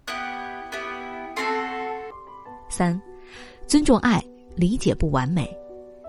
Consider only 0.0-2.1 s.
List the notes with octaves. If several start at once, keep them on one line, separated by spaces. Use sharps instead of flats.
B3 E4 G4 F#6
B3 E4 G4
A3 C4 F#4 A4 C6